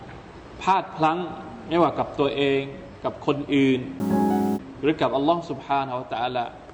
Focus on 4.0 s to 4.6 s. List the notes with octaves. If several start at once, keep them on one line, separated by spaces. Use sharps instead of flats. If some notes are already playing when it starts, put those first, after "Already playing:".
Already playing: G#2 F#3 C#4
G#2 F#3 C#4 G#5
F#5